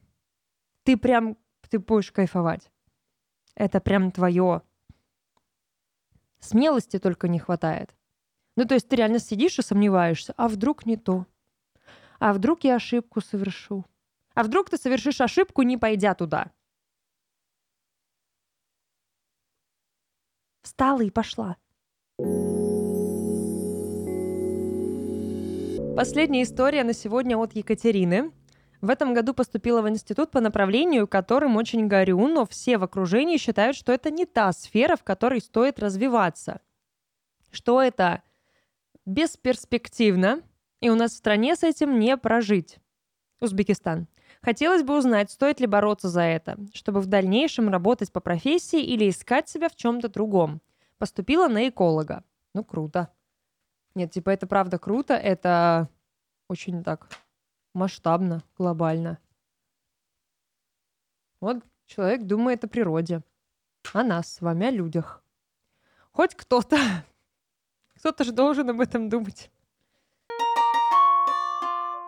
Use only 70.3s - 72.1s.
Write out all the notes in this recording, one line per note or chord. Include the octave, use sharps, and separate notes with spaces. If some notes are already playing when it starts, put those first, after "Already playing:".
Already playing: A#4
A#5
D5 A#5
A#5
F4 C#6
D5
F4